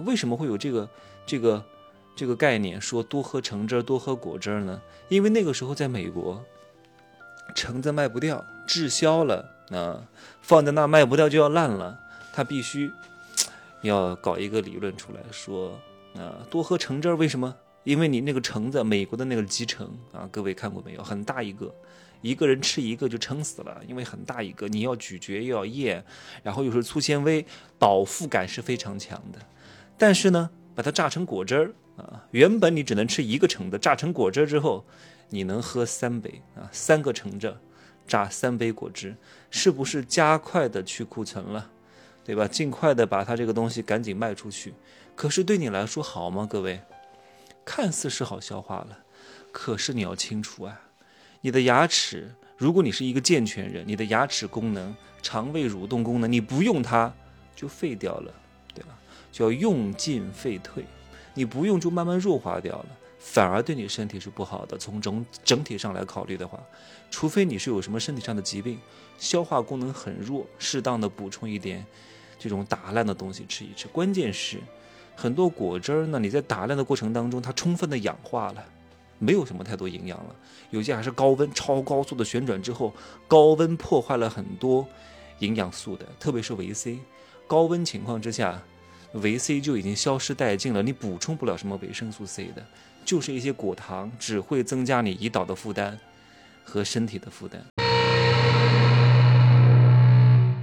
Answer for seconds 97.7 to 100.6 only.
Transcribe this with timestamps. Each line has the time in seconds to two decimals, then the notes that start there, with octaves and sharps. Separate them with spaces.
97.78 B1 A#4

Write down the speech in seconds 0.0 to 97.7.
为什么会有这个这个？这个概念说多喝橙汁儿，多喝果汁儿呢？因为那个时候在美国，橙子卖不掉，滞销了啊，放在那卖不掉就要烂了，他必须要搞一个理论出来说啊，多喝橙汁儿为什么？因为你那个橙子，美国的那个脐橙啊，各位看过没有？很大一个，一个人吃一个就撑死了，因为很大一个，你要咀嚼又要咽，然后又是粗纤维，饱腹感是非常强的。但是呢，把它榨成果汁儿。啊，原本你只能吃一个橙子，榨成果汁之后，你能喝三杯啊，三个橙子榨三杯果汁，是不是加快的去库存了，对吧？尽快的把它这个东西赶紧卖出去。可是对你来说好吗？各位，看似是好消化了，可是你要清楚啊，你的牙齿，如果你是一个健全人，你的牙齿功能、肠胃蠕动功能，你不用它就废掉了，对吧？就要用进废退。你不用就慢慢弱化掉了，反而对你身体是不好的。从整整体上来考虑的话，除非你是有什么身体上的疾病，消化功能很弱，适当的补充一点这种打烂的东西吃一吃。关键是很多果汁儿呢，你在打烂的过程当中，它充分的氧化了，没有什么太多营养了。有些还是高温超高速的旋转之后，高温破坏了很多 营养素的，特别是维 C。高温情况之下。维 C 就已经消失殆尽了，你补充不了什么维生素 C 的，就是一些果糖，只会增加你胰岛的负担和身体的负担。